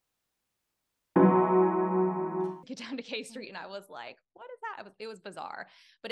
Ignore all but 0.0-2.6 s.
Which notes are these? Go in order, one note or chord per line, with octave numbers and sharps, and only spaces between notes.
E3 F#3 G#3 B3